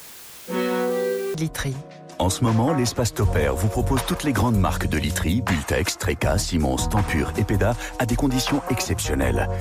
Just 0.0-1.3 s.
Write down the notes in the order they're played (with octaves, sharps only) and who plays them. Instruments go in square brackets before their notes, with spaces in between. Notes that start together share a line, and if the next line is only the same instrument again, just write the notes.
[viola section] F#3 B3 F#4 [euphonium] B4
[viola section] G4